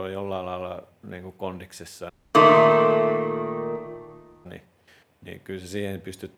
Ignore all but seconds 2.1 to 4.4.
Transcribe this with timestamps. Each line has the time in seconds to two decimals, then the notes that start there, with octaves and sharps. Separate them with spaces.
2.35 A#2 D#3 A3